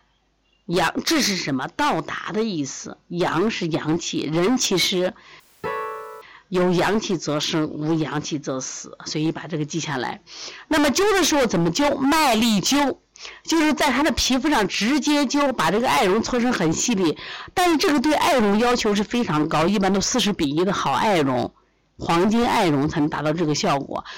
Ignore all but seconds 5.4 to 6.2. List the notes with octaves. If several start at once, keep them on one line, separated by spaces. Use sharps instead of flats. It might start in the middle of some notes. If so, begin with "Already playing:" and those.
A4 B4 C#5 D5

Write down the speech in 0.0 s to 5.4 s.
阳，这是什么？到达的意思。阳是阳气，人其实。